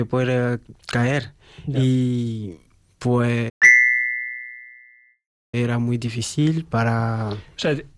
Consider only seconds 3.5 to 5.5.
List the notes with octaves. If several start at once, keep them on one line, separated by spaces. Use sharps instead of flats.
A6 B6 C7